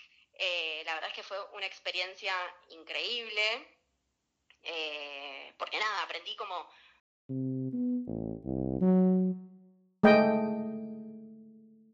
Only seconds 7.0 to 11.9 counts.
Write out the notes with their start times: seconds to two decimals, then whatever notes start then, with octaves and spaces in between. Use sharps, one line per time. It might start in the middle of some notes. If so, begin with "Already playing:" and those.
7.29 C3
7.73 B3
8.07 A1
8.45 C2
8.81 F#3
10.03 G#3 A3 D#5 G5